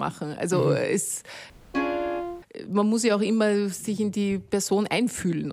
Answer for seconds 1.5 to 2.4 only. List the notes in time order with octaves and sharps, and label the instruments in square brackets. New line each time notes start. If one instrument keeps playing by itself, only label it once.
[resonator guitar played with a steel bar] C#4 D4 G#4 [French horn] F4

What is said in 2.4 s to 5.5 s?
man muss ja auch immer sich in die Person einfühlen.